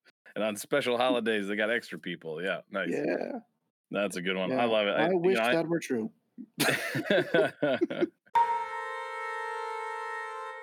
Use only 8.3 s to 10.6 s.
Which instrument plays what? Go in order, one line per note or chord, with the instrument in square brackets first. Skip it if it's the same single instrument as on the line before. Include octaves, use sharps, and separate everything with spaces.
[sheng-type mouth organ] A4 A#4 C5 [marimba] A#5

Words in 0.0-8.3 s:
and on special holidays they got extra people. Yeah, nice. Yeah, that's a good one. Yeah. I love it. I, I wish know, that I, were true. if